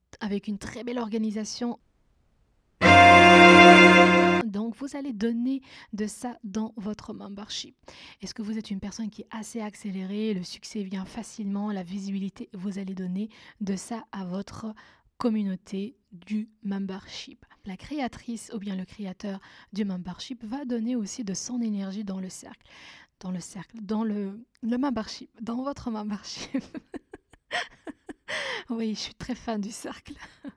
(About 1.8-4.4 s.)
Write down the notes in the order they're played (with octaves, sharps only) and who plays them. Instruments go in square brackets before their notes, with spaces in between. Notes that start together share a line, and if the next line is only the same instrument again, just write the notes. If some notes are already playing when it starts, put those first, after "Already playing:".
[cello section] F#2 D#4 F4 C5 F5